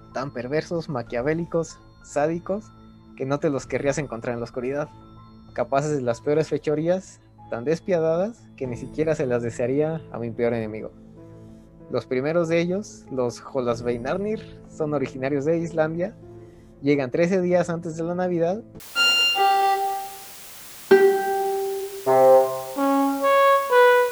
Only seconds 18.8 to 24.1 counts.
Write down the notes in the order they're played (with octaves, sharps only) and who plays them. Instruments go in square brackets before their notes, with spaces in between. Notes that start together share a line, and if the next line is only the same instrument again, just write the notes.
[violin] F6
G4
[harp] G4
[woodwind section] C3
[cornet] C#4
C#5
B4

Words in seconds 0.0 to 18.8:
tan perversos, maquiavélicos, sádicos, que no te los querrías encontrar en la oscuridad. Capaces de las peores fechorías, tan despiadadas que ni siquiera se las desearía a mi peor enemigo. Los primeros de ellos, los Jolasbeinarnir, son originarios de Islandia, llegan 13 días antes de la Navidad